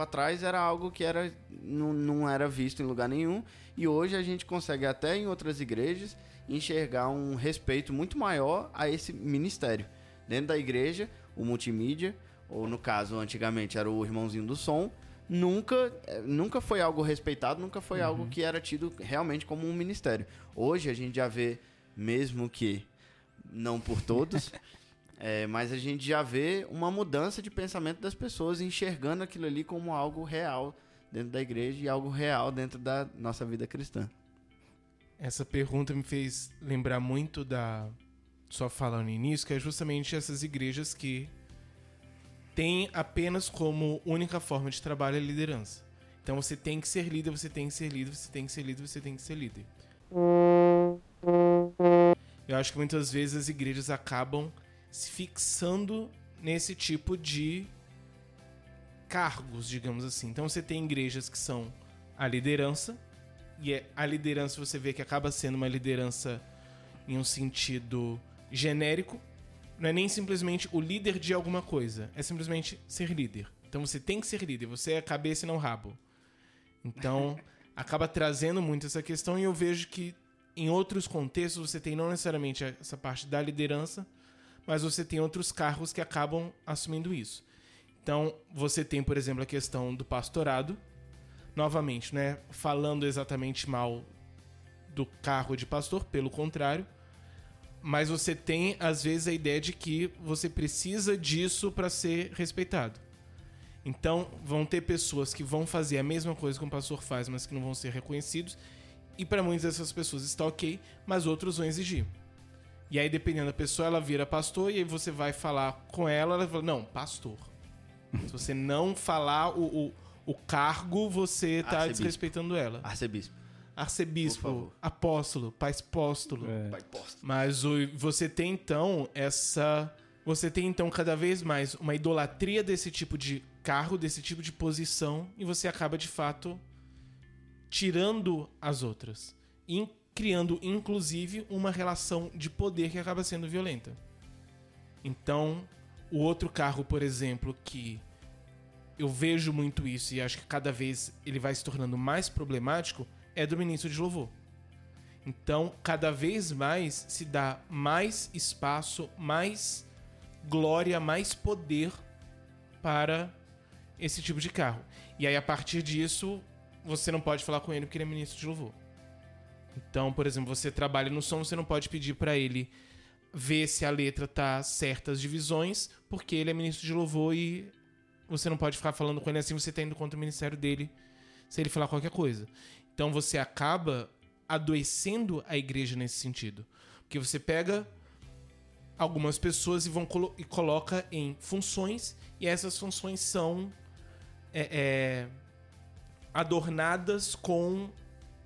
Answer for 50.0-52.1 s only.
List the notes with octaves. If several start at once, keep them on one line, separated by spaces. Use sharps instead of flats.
F3
F3
F3